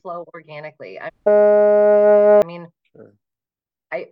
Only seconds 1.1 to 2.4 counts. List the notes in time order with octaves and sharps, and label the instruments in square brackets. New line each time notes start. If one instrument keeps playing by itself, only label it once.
[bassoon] G#3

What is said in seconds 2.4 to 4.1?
mean, sure. I